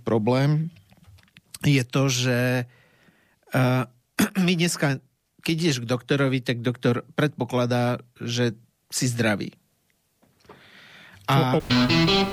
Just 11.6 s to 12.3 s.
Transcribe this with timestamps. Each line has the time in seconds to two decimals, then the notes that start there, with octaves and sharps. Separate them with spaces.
11.71 B2
11.90 E3
12.08 G3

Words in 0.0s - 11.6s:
problém, je to, že uh, my dneska, keď ideš k doktorovi, tak doktor predpokladá, že si zdravý. A,